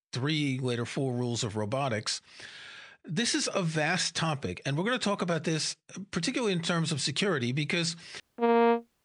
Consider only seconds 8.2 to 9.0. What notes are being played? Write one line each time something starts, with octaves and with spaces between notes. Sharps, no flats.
A#3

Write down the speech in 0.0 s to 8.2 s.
three, later four rules of robotics. This is a vast topic, and we're going to talk about this particularly in terms of security because